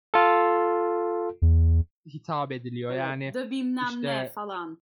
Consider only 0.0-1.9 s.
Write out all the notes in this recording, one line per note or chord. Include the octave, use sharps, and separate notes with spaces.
F4 A4
E2